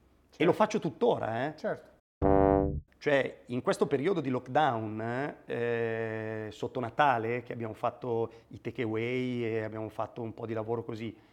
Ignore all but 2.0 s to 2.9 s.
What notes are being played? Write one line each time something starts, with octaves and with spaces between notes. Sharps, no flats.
E1 D2 G2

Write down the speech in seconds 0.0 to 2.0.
certo. e lo faccio tuttora. Eh. Certo.